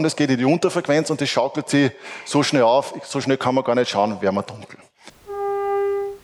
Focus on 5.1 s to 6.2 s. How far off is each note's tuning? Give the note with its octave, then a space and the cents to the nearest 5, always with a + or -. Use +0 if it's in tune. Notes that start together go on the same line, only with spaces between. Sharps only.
G4 +35